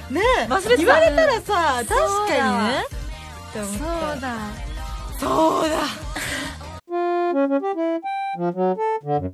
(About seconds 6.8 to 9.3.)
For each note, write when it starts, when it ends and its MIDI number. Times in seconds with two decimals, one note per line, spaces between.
6.90 7.31 65
7.32 7.45 61
7.47 7.57 61
7.62 7.72 67
7.75 7.96 64
8.05 8.34 79
8.36 8.49 53
8.54 8.72 54
8.77 8.96 69
9.03 9.17 50
9.17 9.26 42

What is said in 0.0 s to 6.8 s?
ね。忘れてた。言われたらさ確かにね。そうだ。そうだ